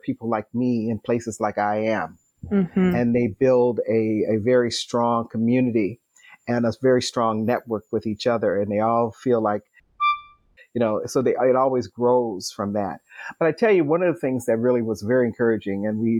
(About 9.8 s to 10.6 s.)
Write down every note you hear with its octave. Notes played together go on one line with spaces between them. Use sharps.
D6